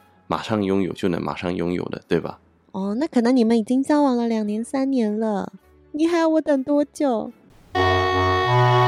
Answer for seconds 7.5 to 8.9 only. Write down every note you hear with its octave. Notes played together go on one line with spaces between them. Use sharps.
F#2 F#4
F#2
B2